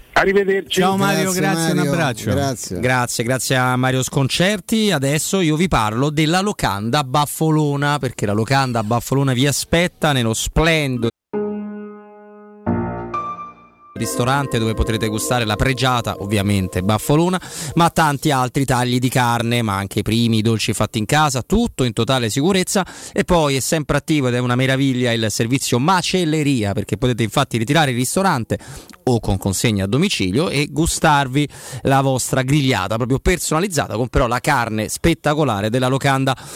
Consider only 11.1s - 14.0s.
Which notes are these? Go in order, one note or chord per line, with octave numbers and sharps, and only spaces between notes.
G#3
A#1
D6